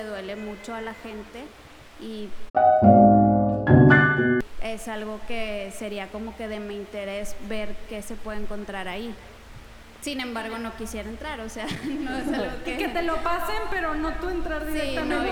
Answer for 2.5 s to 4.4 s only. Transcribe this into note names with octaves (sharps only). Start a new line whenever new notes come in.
D#5 F#5
B1 G#2 C4 D5 F5
C2 B2 D3 G#6
D6 F#6 G#6 A6 C7
B2